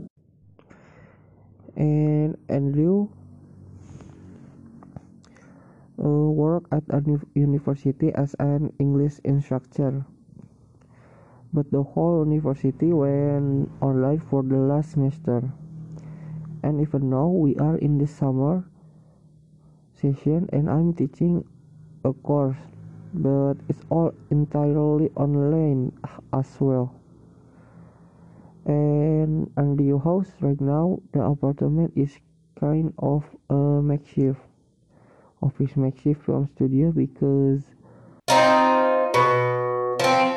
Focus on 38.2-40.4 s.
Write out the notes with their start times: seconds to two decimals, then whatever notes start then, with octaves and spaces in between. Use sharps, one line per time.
38.28 C4 D#4 F4
39.14 B2
40.00 F3 C4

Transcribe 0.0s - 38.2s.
And Andrew uh, worked at a university as an English instructor. But the whole university went online for the last semester. And even now we are in the summer session and I'm teaching a course but it's all entirely online as well. And under your house right now the apartment is kind of a makeshift office makeshift film studio because